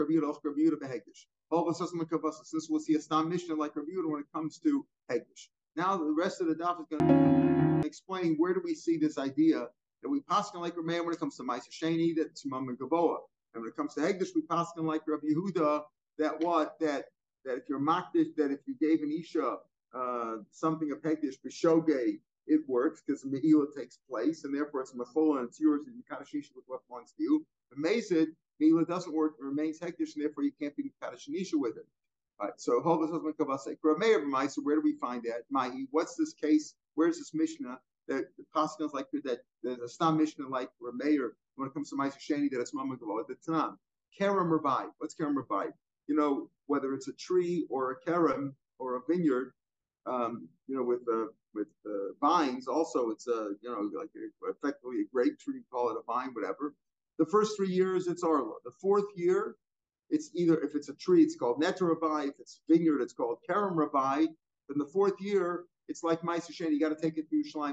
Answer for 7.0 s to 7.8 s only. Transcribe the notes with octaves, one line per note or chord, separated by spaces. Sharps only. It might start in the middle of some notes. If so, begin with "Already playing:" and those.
Already playing: F2 D#3 F4
C#4
F2
F4
D#3